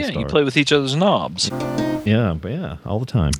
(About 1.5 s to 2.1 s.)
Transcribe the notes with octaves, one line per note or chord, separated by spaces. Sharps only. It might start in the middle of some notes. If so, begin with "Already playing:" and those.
Already playing: D2 C3 F3
D4
D#4